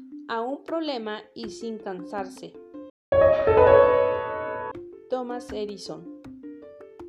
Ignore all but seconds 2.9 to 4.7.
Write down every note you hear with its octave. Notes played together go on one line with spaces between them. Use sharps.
C#5
D#5
A4
B4
C#5